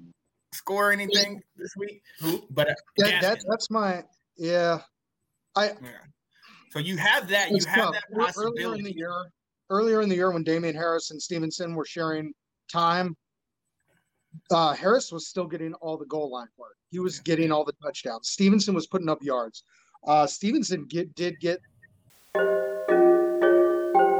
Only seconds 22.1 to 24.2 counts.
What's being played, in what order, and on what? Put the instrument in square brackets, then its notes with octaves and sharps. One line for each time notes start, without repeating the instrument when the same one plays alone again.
[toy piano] G4 C5 D#5
C#4 F4 G#4 D#5
F4 G#4 C#5 D#5
G4 C5 G5